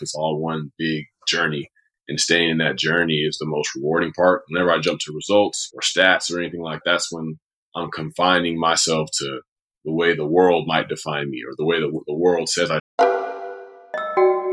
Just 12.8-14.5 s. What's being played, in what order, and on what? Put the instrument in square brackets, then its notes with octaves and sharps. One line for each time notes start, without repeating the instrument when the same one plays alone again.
[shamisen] G4 B4 F5
[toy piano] D#5 E6
F#4 D5 G5